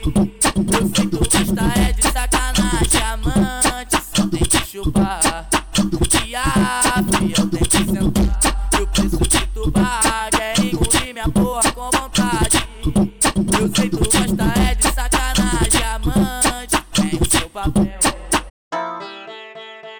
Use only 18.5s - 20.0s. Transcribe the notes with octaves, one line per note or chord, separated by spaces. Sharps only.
F3 A#3 E4 A4
G3
A3
A3
A3